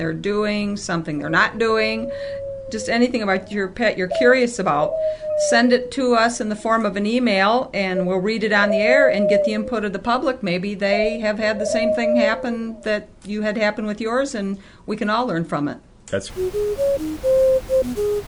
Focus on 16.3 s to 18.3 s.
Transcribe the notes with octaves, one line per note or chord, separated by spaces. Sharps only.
F#4
G#4
C#5
D#4
C5
C5
B3
G#4